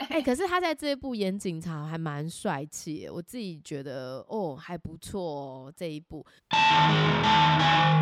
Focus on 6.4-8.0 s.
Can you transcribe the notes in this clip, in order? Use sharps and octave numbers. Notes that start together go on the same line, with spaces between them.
E2 A5
D#3
G#3
E2
D#3 A5
E2
D#3 G#5
D#3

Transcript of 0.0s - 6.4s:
哎，可是他在这一部演警察还蛮帅气，我自己觉得哦还不错哦这一部。